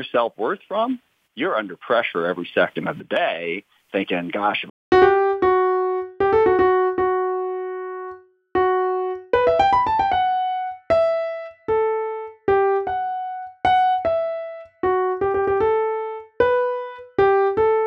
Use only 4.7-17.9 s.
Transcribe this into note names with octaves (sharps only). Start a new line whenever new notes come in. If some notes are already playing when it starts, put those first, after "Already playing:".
F#4
G4
F#4
G4
A4
F#4
F#4
F#4
F#4
B4
E5
G5
B5
A5
G5
F#5
E5
A4
G4
F#5
F#5
E5
F#4
G4
G4
G4
A4
B4
G4
A4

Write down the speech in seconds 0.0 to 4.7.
self-worth from, you're under pressure every second of the day thinking, gosh, if